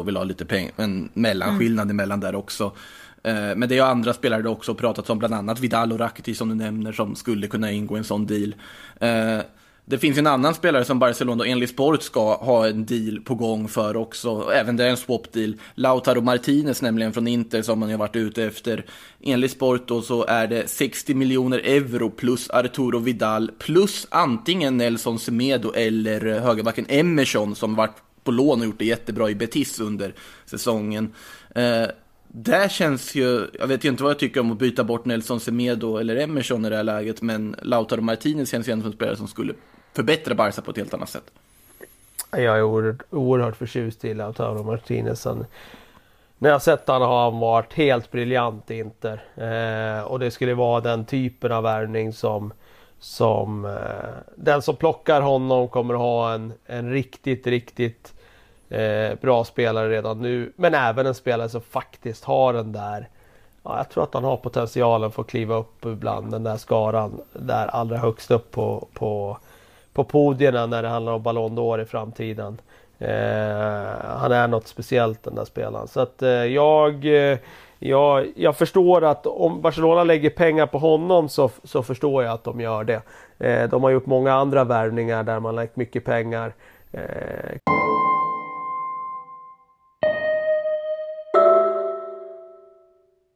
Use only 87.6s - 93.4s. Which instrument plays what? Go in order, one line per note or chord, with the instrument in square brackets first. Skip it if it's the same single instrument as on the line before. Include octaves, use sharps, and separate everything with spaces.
[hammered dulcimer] C6
[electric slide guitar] D#5
[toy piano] F#4 G4 D5 E5 E6